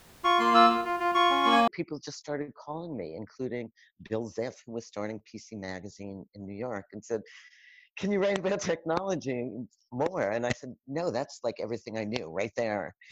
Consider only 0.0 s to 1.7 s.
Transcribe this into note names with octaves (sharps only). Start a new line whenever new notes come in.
F4 C#6
A#3 C6
F4 E6
F4
F4
F4
F4 C#6
C#4
A#3
G#5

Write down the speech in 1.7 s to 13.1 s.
People just started calling me, including Bill Ziff, who was starting PC Magazine in New York, and said, can you write about technology more? And I said, no, that's like everything I knew right there